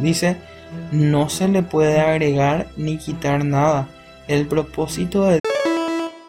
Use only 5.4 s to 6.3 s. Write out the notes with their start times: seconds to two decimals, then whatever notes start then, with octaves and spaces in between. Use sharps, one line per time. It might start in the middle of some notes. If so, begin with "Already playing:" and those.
5.45 A4
5.50 C#5
5.55 D5
5.60 C#5
5.65 E4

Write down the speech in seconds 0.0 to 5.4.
Dice, no se le puede agregar ni quitar nada. El propósito de